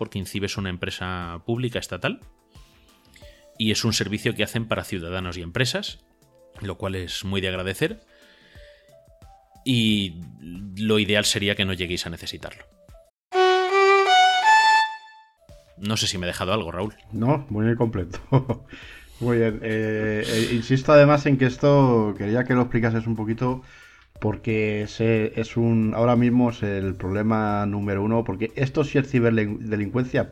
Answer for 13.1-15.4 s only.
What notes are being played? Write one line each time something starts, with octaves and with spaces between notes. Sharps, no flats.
F#4
G4
F#5
A5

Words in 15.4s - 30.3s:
No sé si me he dejado algo, Raúl. No, muy completo. muy bien. Eh, eh, insisto además en que esto quería que lo explicases un poquito porque es un ahora mismo es el problema número uno porque esto sí es ciberdelincuencia